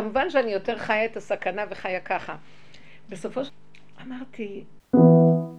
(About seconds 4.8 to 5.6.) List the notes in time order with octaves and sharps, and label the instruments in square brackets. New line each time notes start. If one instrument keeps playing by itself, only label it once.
[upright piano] E3 B3